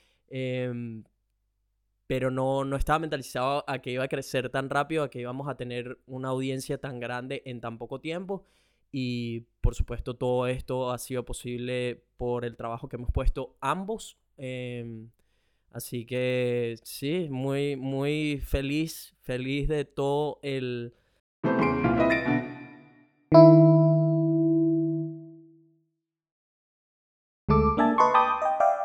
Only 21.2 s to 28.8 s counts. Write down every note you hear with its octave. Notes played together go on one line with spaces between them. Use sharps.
C3 E3 A3 B3 C5
E2 C#3 C6 D7
C2 A#2 E3 F4
C4 E4 B4 D#5 E5
A6 A#6 D7
B2 D3
D#3 E4
D2 G#3 A3 A4 D6
A#3 D4 E5 G#5 A5
B4 D#5 A5 C6 C#6
G5 A5 B5 D6 D#6 G6
D#5 G5
D5 E5 F5 G5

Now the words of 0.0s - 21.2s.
Eh, pero no, no estaba mentalizado a que iba a crecer tan rápido, a que íbamos a tener una audiencia tan grande en tan poco tiempo. Y por supuesto todo esto ha sido posible por el trabajo que hemos puesto ambos. Em, así que sí, muy, muy feliz, feliz de todo el,